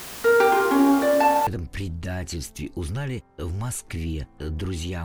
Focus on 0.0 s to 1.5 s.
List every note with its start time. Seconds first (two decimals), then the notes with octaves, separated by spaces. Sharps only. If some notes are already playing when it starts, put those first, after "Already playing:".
0.24 A#4
0.40 G4
0.52 F4
0.71 C#4
1.02 D5
1.20 A5